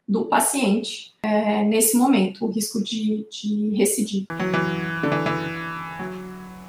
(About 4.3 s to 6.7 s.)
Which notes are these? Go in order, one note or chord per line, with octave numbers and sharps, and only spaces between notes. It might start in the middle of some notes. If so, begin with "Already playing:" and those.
Already playing: E3
F#3
E3
D3
E3
E3
F#3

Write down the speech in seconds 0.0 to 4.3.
Do paciente é, nesse momento, o risco de, de recidiva.